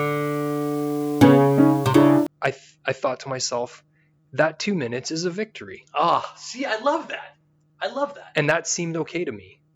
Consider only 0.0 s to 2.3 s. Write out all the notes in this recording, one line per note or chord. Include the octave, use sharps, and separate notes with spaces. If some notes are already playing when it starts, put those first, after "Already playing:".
Already playing: D3
C#3 B3 C#4
C#4 D#4
C3
C#3 D4 E4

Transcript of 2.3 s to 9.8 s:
I th- I thought to myself, that two minutes is a victory, Ah, see, I love that. I love that. and that seemed okay to me.